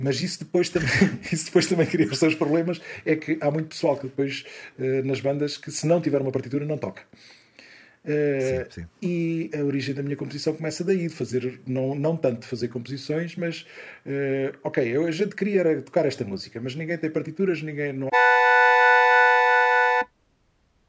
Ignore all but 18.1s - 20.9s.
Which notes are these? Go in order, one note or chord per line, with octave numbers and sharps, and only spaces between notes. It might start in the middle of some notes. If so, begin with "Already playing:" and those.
B4 F#5 A5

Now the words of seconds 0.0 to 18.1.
Mas isso depois também, isso depois também cria os seus problemas. É que há muito pessoal que depois, uh, nas bandas, que se não tiver uma partitura, não toca. Uh, sim, sim. E a origem da minha composição começa daí, de fazer, não, não tanto de fazer composições, mas uh, ok, eu, a gente queria tocar esta música, mas ninguém tem partituras, ninguém, não